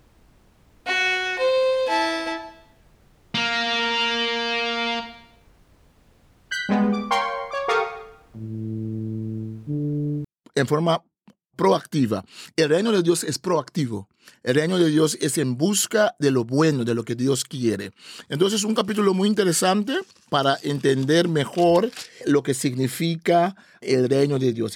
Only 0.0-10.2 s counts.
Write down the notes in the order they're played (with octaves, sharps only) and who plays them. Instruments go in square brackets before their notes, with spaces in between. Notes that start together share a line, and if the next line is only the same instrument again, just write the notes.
[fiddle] F#4
C5
E4 A5
[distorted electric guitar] A#3 A#4
[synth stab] F#6 G6 B6
G3 G#3 B3
D6
A#4 C#5 F5 G5 C6 C#6
C#5 D6
G4 A4 A#4 F5 C#6 D#6
[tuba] A2
D3